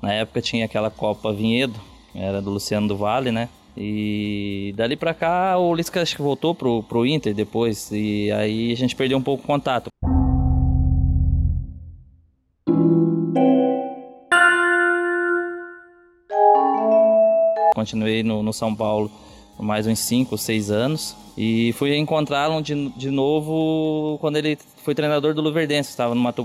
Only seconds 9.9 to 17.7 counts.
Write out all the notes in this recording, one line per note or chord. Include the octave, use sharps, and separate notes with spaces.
E1 C2 C4
E3 G3 G#3 C#4 E4 F4
C4 B4 C#5 E5 F#5 G5
F4 F6 F#6 A6
G#4 D#5 G5 G#5
C#4 A4 B5
A3 E5
E5
A4 E5 G#5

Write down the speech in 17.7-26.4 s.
Continuei no, no São Paulo mais uns 5, 6 anos. E fui encontrá-lo de, de novo quando ele foi treinador do Luverdense, estava no Mato